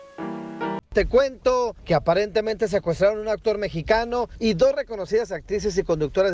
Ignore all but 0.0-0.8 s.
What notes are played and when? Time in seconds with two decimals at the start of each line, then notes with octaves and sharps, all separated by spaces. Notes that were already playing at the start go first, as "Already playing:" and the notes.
Already playing: C#5
0.18 E3 G3 A#3
0.61 E3 G3 A#4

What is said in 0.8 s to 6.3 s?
Te cuento que aparentemente secuestraron a un actor mexicano y dos reconocidas actrices y conductoras